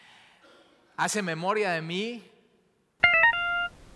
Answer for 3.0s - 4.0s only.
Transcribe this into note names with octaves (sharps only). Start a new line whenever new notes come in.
F5
E5
A#5
F5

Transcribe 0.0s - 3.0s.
hace memoria de mí,